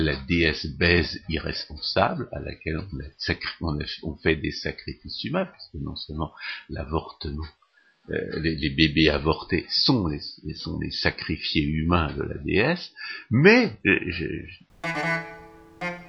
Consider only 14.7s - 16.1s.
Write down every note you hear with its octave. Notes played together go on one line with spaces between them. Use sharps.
E3
D3
E3
F3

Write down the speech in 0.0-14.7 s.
la déesse baise irresponsable, à laquelle on, fait des sacrifices humains, puisque non seulement l'avortement euh, les, bébés avortés sont les, sont les sacrifiés humains de la déesse, mais euh,